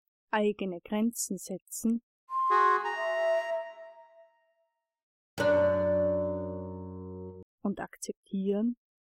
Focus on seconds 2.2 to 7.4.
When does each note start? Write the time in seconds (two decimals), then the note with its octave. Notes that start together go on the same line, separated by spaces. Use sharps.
2.30 C6
2.50 F#4 G#4
2.84 G#5 A#5
2.96 E5
5.38 F#2 D4